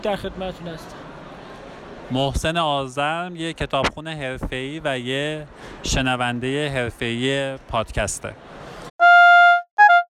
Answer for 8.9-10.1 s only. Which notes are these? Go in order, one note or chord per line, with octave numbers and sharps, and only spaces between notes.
F5
G#5
F5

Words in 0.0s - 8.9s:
در خدمتتون هستم. محسن آزرم یه کتابخونه حرفه‌ای و یه شنونده حرفه‌ای پادکسته.